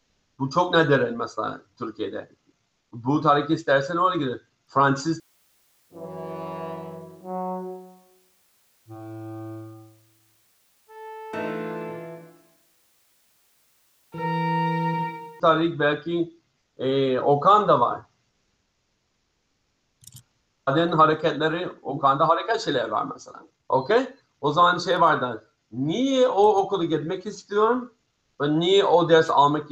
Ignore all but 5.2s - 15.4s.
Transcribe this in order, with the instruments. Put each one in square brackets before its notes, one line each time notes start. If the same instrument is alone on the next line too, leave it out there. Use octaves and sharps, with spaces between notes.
[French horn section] F#2 E3
[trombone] F#3
[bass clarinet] A2
[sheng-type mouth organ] A4
[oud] E3 [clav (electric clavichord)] A3 D#4 [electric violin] D4 F4
[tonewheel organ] E3 [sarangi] A#4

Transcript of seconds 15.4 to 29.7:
tarih belki e, Okan da var. Kadın hareketleri Okan'da hareket şeyler var mesela. Okey? O zaman şey vardı. Niye o okula gitmek istiyorum ve niye o ders almak